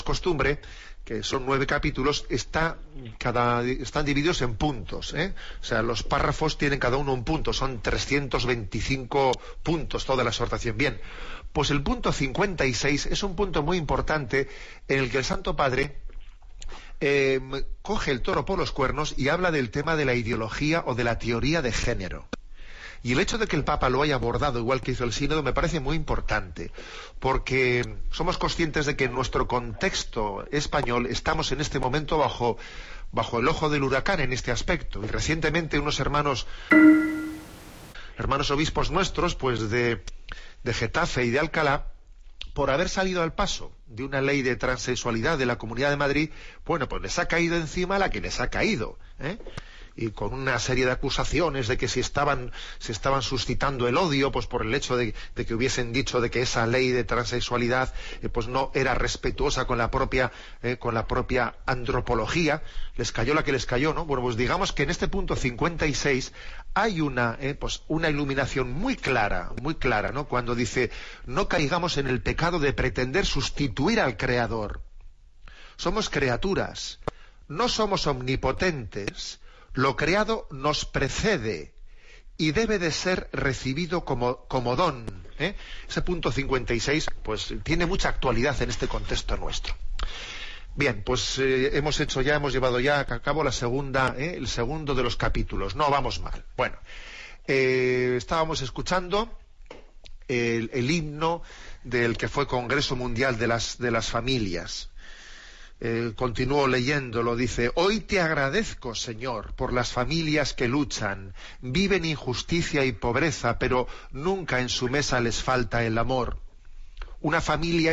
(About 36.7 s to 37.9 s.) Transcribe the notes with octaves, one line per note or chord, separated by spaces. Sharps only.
D#4 F6 B6 C7